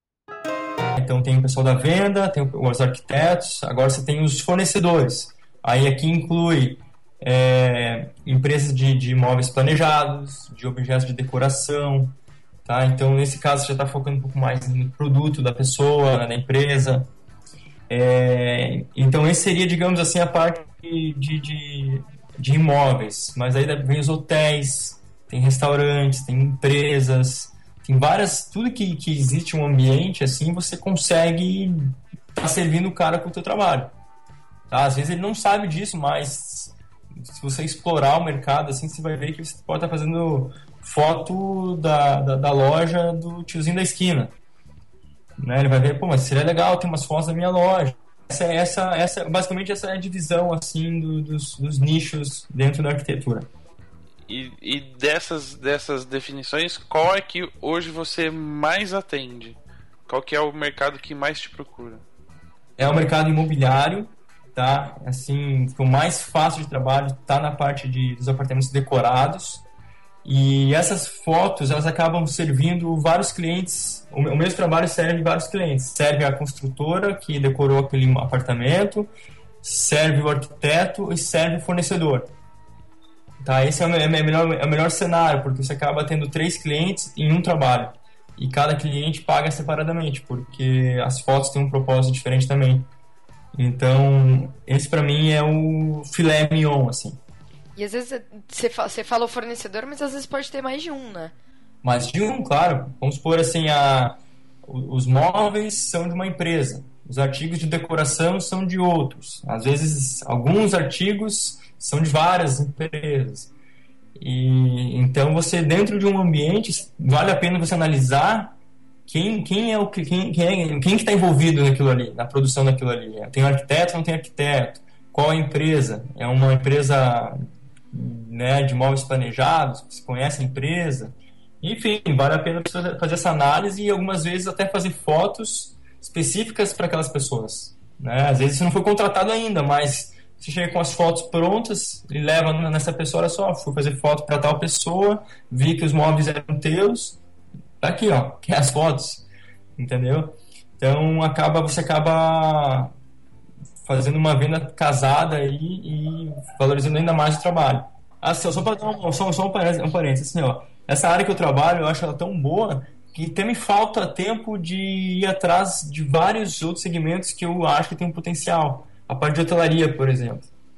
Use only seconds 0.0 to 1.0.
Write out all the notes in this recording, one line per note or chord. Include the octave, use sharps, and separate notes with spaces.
G#4 E5
D#4 C5
B2 F3 G3 B3 F#4 A#4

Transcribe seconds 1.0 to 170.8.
Então tem o pessoal da venda, tem os arquitetos, agora você tem os fornecedores. Aí aqui inclui é, empresas de, de imóveis planejados, de objetos de decoração, tá? Então, nesse caso, já está focando um pouco mais no produto da pessoa, né, da empresa. É, então, esse seria, digamos assim, a parte de, de, de imóveis. Mas aí vem os hotéis, tem restaurantes, tem empresas, tem várias, tudo que, que existe um ambiente assim, você consegue estar tá servindo o cara com o teu trabalho. Tá? Às vezes ele não sabe disso, mas se você explorar o mercado, assim, você vai ver que você pode estar tá fazendo foto da, da, da, loja do tiozinho da esquina. Né? Ele vai ver, pô, mas seria legal ter umas fotos da minha loja. Essa, essa, essa, basicamente essa é a divisão assim do, dos, dos nichos dentro da arquitetura. E, e, dessas, dessas definições, qual é que hoje você mais atende? Qual que é o mercado que mais te procura? É o mercado imobiliário, tá? Assim, o mais fácil de trabalho tá na parte de, dos apartamentos decorados. E essas fotos, elas acabam servindo vários clientes. O, o mesmo trabalho serve vários clientes. Serve a construtora que decorou aquele apartamento, serve o arquiteto e serve o fornecedor. Tá, esse é o, é, melhor, é o melhor cenário, porque você acaba tendo três clientes em um trabalho. E cada cliente paga separadamente, porque as fotos têm um propósito diferente também. Então, esse para mim é o filé mignon, assim. E às vezes você fala, você fala o fornecedor, mas às vezes pode ter mais de um, né? Mais de um, claro. Vamos supor assim, a, os móveis são de uma empresa, os artigos de decoração são de outros. Às vezes, alguns artigos são de várias empresas. E então você dentro de um ambiente vale a pena você analisar quem, quem é o quem, quem, é, quem está envolvido naquilo ali, na produção daquilo ali. Tem um arquiteto, não tem arquiteto? Qual a empresa? É uma empresa né, de móveis planejados? Você conhece a empresa? Enfim, vale a pena fazer essa análise e algumas vezes até fazer fotos específicas para aquelas pessoas. Né? Às vezes você não foi contratado ainda, mas você chega com as fotos prontas e leva nessa pessoa, olha só, fui fazer foto para tal pessoa, vi que os móveis eram teus, Tá aqui, ó, que é as fotos, entendeu? Então acaba você acaba fazendo uma venda casada aí e valorizando ainda mais o trabalho. Assim, só para dar um, só, só um parênteses, um parênteses assim, ó, essa área que eu trabalho, eu acho ela tão boa que também falta tempo de ir atrás de vários outros segmentos que eu acho que tem um potencial. A parte de hotelaria, por exemplo.